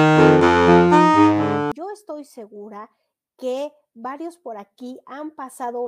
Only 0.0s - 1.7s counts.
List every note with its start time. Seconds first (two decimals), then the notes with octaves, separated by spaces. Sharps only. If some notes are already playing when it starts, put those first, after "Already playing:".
Already playing: D#3
0.16 F2
0.41 F2
0.65 F3
0.90 D#4
1.14 G#2
1.39 D3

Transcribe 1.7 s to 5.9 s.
yo estoy segura que varios por aquí han pasado